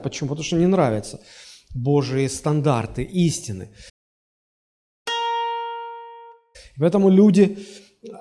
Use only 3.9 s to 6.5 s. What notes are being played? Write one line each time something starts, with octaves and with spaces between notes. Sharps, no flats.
A#4